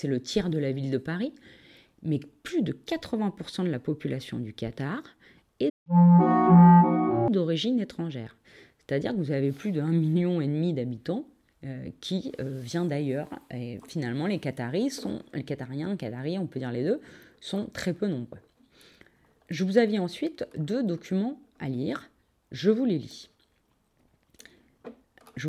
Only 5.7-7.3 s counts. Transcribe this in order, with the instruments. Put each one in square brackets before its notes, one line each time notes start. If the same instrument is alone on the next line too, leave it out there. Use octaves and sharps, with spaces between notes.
[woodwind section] F3
A#3 D#4 F#4
F3
A#3 D#4 F#4
A#2